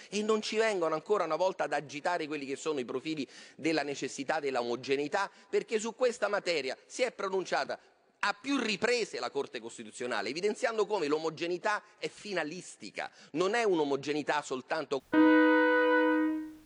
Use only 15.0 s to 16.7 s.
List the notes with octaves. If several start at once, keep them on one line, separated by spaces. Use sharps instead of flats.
D#4 B4